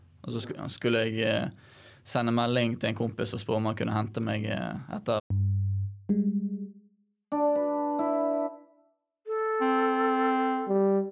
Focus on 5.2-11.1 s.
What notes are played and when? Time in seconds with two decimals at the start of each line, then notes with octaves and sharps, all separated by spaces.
5.30 G2
6.09 G3 G#3
7.32 D4
7.55 B4
7.99 E4
9.27 A4
9.61 C4
10.68 G3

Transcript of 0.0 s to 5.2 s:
Og så skulle jeg eh, sende melding til en kompis og spørre om han kunne hente meg eh, etter å